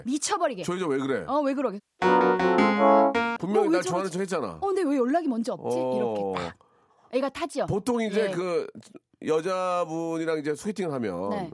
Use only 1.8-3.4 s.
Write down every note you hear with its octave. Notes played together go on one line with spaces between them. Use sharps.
F#3 B3 D4 F4 A#4
F#3
F#3 C4 F4 A4
G#3
C#4 E4 A4 C#5 F5
A#3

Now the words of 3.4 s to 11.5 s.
분명히 어, 왜날 좋아하는? 척 했잖아. 어, 근데 왜 연락이 먼저 없지? 어. 이렇게 딱. 애가 타죠. 보통 이제 예. 그 여자분이랑 이제 소개팅을 하면 네.